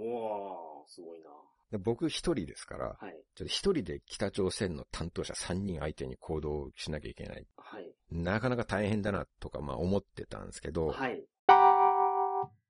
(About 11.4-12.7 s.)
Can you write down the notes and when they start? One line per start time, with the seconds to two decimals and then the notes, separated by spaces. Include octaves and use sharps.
11.49 G4 F#5 G5 A#5 B5 D6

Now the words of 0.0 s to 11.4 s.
おー、すごいなで僕1人ですから、はい。ちょっと1人で北朝鮮の担当者3人相手に行動しなきゃいけない。はい。なかなか大変だなとか、まあ思ってたんですけど、はい。